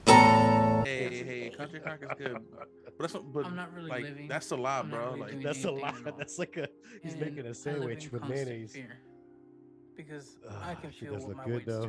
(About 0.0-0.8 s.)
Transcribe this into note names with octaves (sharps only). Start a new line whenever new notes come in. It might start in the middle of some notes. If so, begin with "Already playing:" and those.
E2 A2 A4 A#5